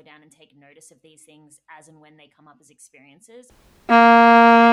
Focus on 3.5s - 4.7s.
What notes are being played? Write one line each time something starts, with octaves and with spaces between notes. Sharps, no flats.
A#3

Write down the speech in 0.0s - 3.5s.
down and take notice of these things as and when they come up as experiences?